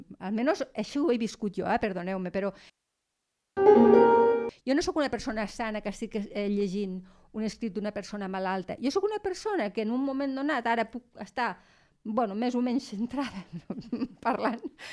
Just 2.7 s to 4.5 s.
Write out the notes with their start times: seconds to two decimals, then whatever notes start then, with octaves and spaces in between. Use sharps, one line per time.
3.57 G4
3.66 G#4
3.75 A#3
3.84 G4
3.94 A#4